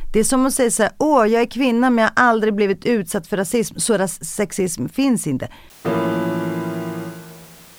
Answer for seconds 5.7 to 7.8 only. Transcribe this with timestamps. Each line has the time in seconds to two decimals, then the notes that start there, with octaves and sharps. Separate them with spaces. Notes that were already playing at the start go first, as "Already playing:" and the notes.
5.85 A2 E3 F3 A#3 C#4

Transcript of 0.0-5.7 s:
Det är som att säga så här, åh jag är kvinna men jag har aldrig blivit utsatt för rasism, så ras- sexism finns inte.